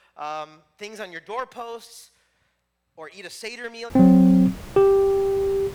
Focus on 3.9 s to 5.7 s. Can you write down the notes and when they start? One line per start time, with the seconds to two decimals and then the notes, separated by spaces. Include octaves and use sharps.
3.95 F#3 C4
4.76 G4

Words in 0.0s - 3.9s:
um, things on your doorposts or eat a Seder meal.